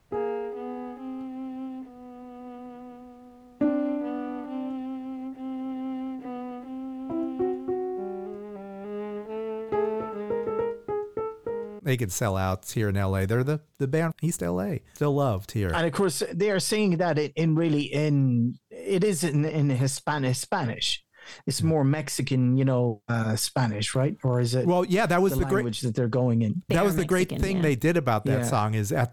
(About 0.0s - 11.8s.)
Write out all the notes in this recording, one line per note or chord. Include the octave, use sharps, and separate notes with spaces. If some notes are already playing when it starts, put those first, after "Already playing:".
A#3 G#4
B3
C4
B3
C4 D4
B3
C4
C4
B3
C4
E4
F#4
F#4
G3
G#3
G3
G#3
A3
A3 G#4
A4
G#3
A#4
A4
A#4
G#4
A4
G#3 A#4